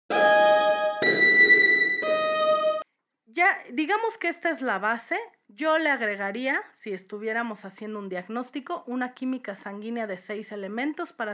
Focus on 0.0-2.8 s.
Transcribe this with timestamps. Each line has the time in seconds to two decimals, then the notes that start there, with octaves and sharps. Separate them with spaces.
0.10 D#5 G#5
1.02 B6
2.03 D#5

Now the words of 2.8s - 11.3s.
Ya, digamos que esta es la base. Yo le agregaría, si estuviéramos haciendo un diagnóstico, una química sanguínea de seis elementos para